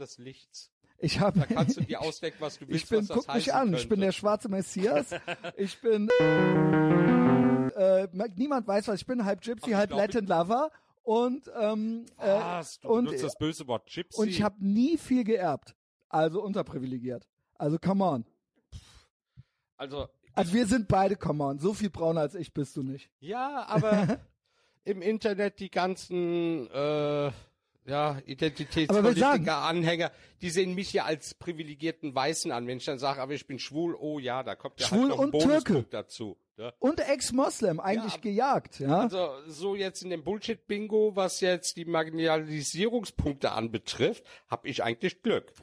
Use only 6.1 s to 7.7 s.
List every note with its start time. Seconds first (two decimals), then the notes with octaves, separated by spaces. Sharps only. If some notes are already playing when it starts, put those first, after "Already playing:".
Already playing: B4
6.20 D#3
6.38 F#3
6.55 D#3
6.73 D#3
6.90 F3
7.08 B3
7.26 C3
7.43 C3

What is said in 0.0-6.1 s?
des Lichts. Ich habe Da kannst du dir ausdenken, was du willst, Ich bin, was das guck mich an, könnte. ich bin der schwarze Messias. ich bin,